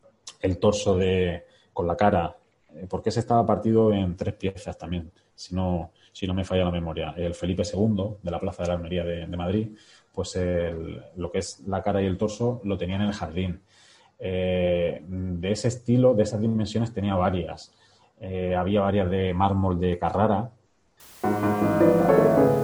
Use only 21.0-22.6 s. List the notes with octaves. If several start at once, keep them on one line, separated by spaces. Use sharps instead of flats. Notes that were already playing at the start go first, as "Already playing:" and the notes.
G#2 F#4
G#2
A1
F3 B4 D5
G#1
A4 C#5
A3
C#3 G#4 B4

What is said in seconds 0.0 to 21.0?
el torso de, con la cara, eh, porque ese estaba partido en tres piezas también, si no, si no me falla la memoria. El Felipe II, de la Plaza de la Almería de, Madrid, pues lo que es la cara y el torso lo tenía en el jardín. Eh, de ese estilo, de esas dimensiones, tenía varias. Eh, había varias de mármol de Carrara.